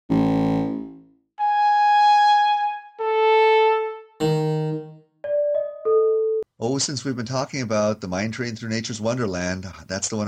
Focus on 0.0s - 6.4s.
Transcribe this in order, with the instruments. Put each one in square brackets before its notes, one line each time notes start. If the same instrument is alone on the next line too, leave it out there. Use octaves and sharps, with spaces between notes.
[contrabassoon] A1
[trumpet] G#5
A4
[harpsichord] D#3
[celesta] D5
D#5
A4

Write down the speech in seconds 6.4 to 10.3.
Oh, since we've been talking about the mine train through nature's wonderland, that's the one